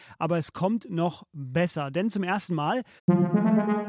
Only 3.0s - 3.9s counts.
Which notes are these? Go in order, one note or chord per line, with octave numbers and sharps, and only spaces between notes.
F3
F3
G#3
A3
G#3
G#3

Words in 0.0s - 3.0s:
aber es kommt noch besser. Denn zum ersten Mal